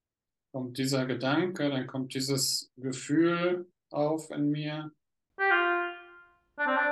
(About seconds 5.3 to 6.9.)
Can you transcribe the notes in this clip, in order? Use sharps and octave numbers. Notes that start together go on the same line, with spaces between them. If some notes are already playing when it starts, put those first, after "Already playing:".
G4
F4
D4
C4
D4